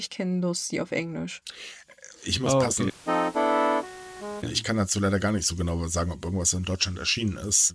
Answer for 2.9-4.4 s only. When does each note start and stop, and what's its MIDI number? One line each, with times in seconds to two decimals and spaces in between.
3.07 3.28 53
3.07 3.28 60
3.07 3.28 63
3.07 3.28 69
3.07 3.28 75
3.35 3.80 59
3.35 3.80 62
3.35 3.80 64
3.35 3.80 69
3.83 4.20 66
4.21 4.39 56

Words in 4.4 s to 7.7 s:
okay. Ich kann dazu leider gar nicht so genau sagen, ob irgendwas in Deutschland erschienen ist.